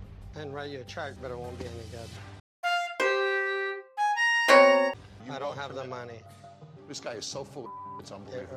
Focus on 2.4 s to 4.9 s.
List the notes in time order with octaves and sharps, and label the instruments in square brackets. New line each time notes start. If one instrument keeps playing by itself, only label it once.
[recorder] F5
[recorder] G4 [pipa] C5
[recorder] G#5
A#5
[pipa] B2 C4 C#5